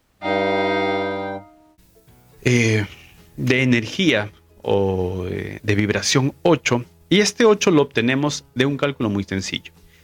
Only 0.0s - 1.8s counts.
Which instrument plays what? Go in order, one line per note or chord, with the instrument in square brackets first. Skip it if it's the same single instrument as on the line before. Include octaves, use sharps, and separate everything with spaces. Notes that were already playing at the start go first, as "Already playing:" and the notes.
[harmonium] G2 G3 G5 [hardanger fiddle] D#4 F5